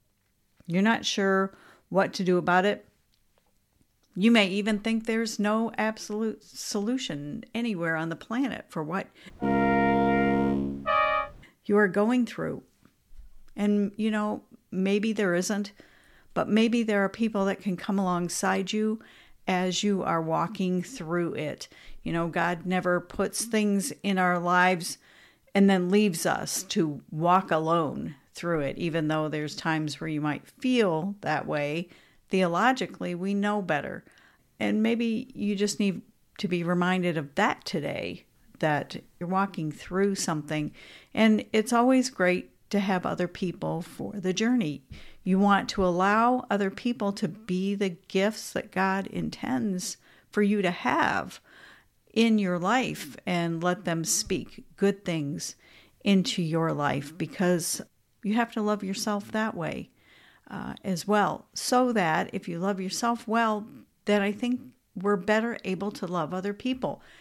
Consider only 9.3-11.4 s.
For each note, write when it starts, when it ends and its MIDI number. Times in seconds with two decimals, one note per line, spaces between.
9.42 10.95 37
9.42 10.52 70
9.42 10.52 77
10.87 11.22 61
10.87 11.22 74
10.87 11.22 75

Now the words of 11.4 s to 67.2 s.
you are going through. And, you know, maybe there isn't but maybe there are people that can come alongside you as you are walking through it. You know, God never puts things in our lives and then leaves us to walk alone through it, even though there's times where you might feel that way. Theologically, we know better. And maybe you just need to be reminded of that today that you're walking through something. And it's always great to have other people for the journey. You want to allow other people to be the gifts that God intends for you to have in your life and let them speak good things into your life because you have to love yourself that way uh, as well. So that if you love yourself well, then I think we're better able to love other people